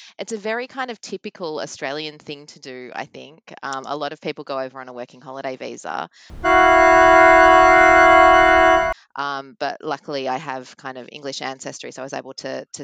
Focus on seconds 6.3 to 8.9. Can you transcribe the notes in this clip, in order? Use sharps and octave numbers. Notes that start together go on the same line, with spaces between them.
E4 F#4 F5 F#6